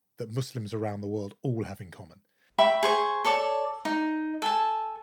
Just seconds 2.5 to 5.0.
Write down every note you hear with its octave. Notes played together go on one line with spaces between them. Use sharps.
E5 G5 B5 C#6
G#4 C5 C#6
A4 C#5 D5 A5
D#4
A4 G#5 A5